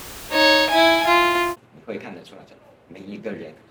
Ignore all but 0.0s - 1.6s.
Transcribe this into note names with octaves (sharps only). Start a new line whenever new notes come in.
D#4 C#5
E4 G#5
F4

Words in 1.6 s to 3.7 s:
你会看得出来，每一个人